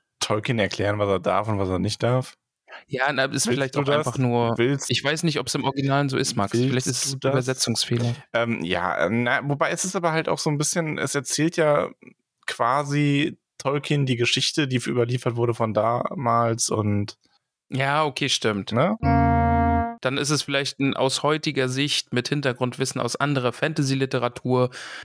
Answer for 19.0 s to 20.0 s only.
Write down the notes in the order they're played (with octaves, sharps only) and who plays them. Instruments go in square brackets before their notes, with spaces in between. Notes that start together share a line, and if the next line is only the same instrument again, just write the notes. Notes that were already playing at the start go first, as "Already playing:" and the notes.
[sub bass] E2 [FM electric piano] C#3 B3 C#4 [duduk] A#3